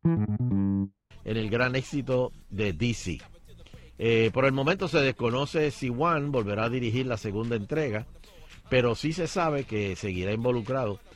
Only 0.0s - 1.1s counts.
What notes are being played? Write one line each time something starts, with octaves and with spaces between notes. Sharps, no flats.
E3
G#2
G#2
B2
G2